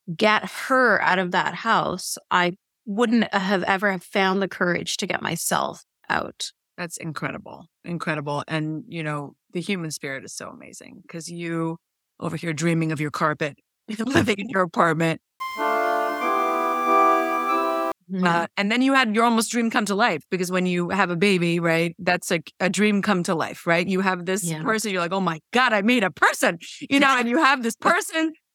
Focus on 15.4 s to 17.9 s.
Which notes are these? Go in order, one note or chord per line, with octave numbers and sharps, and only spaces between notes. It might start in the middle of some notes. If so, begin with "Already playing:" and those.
Already playing: C6
A3 D4 F4
B3 E4 G4 D6
B3 E4 G4
C4 E4 G4 E6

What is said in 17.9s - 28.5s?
Mm-hmm. Uh, and then you had your almost dream come to life because when you have a baby, right, that's like a dream come to life, right? You have this yeah. person, you're like, oh my God, I made a person, you know, and you have this person